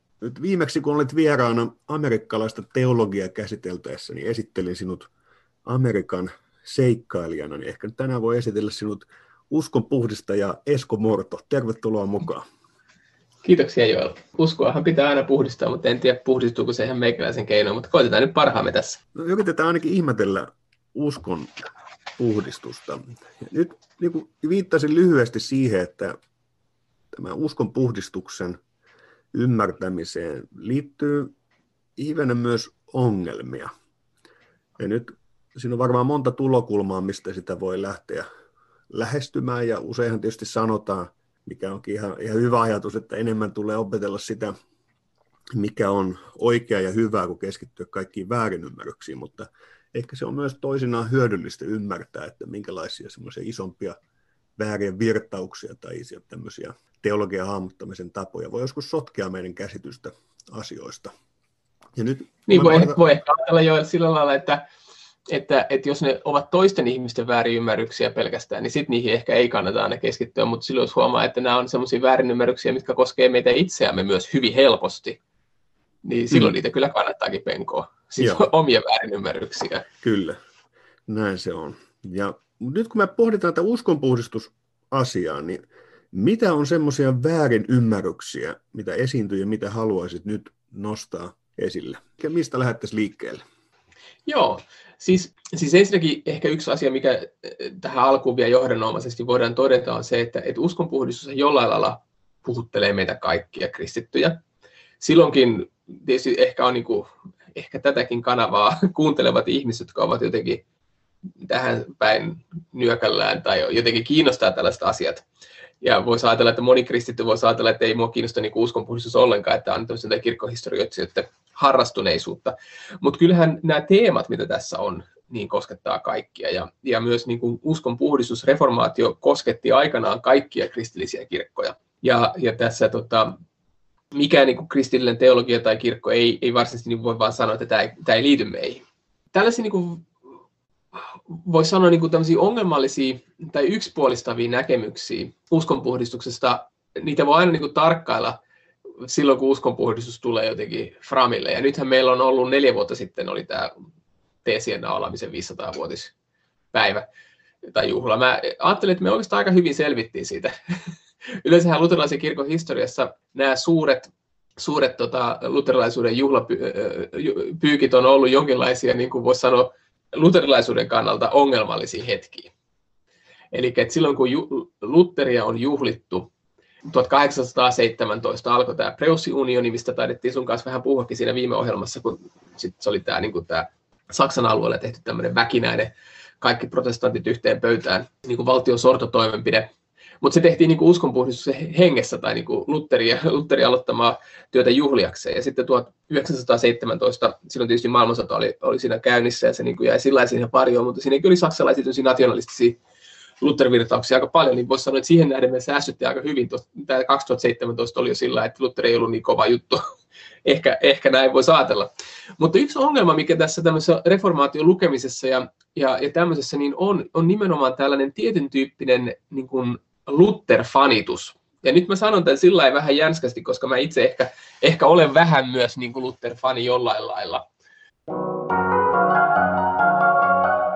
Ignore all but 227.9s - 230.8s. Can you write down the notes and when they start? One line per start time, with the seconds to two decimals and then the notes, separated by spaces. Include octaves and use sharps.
228.08 D#3 F#3 B3
228.50 F#2 F#4 A#4
228.71 G#4 B4
228.93 D#3 F#3 C#5 F5
229.10 F#5
229.15 F5 G#5
229.36 F#2 D#5 F#5
229.57 F#5 A#5
229.79 D#3 F#3 F5 G#5
230.01 C#5 F5
230.22 F#2 C#5 F5
230.44 D#5 F#5